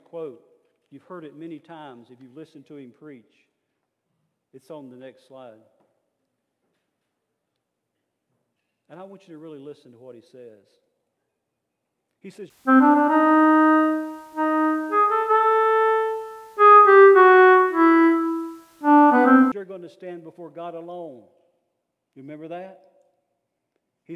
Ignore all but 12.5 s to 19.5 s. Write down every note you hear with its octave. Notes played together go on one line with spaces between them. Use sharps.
C4
D4
D4
D#4
D#4
G#4
A4
A4
G#4
G4
F#4
E4
D4
B3
C4